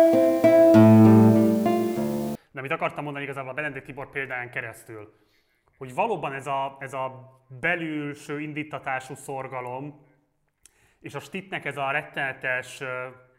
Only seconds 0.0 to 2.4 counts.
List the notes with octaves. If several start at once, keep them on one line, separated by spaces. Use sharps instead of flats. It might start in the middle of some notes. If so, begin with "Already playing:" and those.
Already playing: E4
C4
E4
A2
G3
G3
F4
D2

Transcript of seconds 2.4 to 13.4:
De amit akartam mondani igazából a Benedek Tibor példáján keresztül, hogy valóban ez a, ez a belülső indítatású szorgalom, és a Stittnek ez a rettenetes